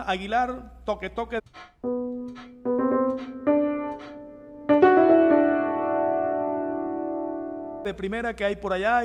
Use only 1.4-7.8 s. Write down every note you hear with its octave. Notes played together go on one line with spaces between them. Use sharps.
B3
B3
C4
C4
D4
D4
F#4
E4
E4
D4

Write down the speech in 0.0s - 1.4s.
Aguilar, toque, toque